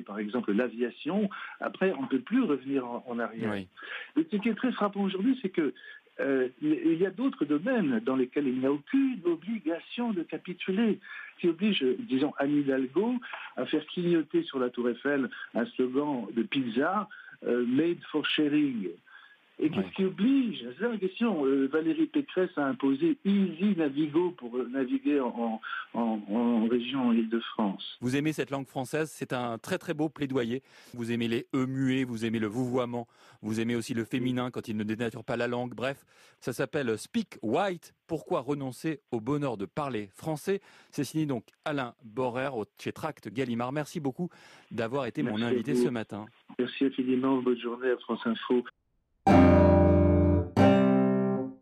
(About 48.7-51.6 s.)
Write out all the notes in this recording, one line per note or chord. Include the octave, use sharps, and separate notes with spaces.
F2 D3 G3 G5
C3 G3 C4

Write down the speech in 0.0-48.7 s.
par exemple l'aviation, après on ne peut plus revenir en, arrière. ce qui est très frappant aujourd'hui, c'est que euh, il y a d'autres domaines dans lesquels il n'y a aucune obligation de capituler, qui oblige, disons, Anne Hidalgo à faire clignoter sur la Tour Eiffel un slogan de pizza euh, made for sharing. Et qu'est-ce qui oblige? C'est la question. Euh, Valérie Pécresse a imposé Easy Navigo pour euh, naviguer en, en, en région Île-de-France. Vous aimez cette langue française? C'est un très très beau plaidoyer. Vous aimez les e muets, vous aimez le vouvoiement, vous aimez aussi le féminin quand il ne dénature pas la langue. Bref, ça s'appelle Speak White Pourquoi renoncer au bonheur de parler français? C'est signé donc Alain Borer chez Tract Gallimard. Merci beaucoup d'avoir été mon invité ce matin. Merci infiniment. Bonne journée à France Info.